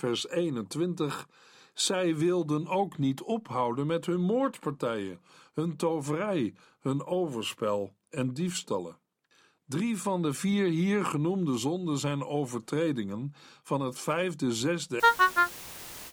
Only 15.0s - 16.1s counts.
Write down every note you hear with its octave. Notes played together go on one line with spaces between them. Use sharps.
A#4
F#4
F4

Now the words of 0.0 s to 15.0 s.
vers 21: Zij wilden ook niet ophouden met hun moordpartijen, hun toverij, hun overspel en diefstallen. Drie van de vier hier genoemde zonden zijn overtredingen van het vijfde, zesde